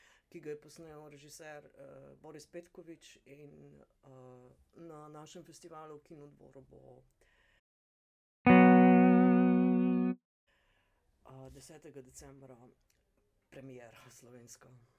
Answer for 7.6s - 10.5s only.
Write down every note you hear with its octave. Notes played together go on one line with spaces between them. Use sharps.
F#3 B3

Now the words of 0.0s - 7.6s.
ki ga je posnel režiser uh, Boris Petkovič, in uh, na našem festivalu v Kinodvoru bo